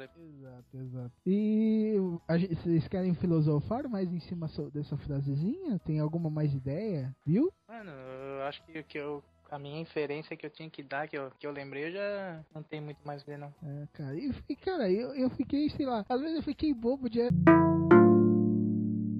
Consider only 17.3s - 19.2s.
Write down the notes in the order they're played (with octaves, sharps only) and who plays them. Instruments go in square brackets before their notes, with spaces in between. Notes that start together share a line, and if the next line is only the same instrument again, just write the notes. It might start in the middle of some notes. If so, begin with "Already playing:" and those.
Already playing: [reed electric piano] F#2 D3 F3
[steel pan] E4
[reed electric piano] A2 F#3 A3 D4 [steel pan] F4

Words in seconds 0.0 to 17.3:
né? Exato, exato. E a gente- vocês querem filosofar mais em cima dessa frasezinha? Tem alguma mais ideia? Viu? Mano, eu acho que, que eu. A minha inferência que eu tinha que dar, que eu, que eu lembrei, eu já não tem muito mais a ver, não. É, cara, e, cara, eu, eu fiquei, sei lá, às vezes eu fiquei bobo de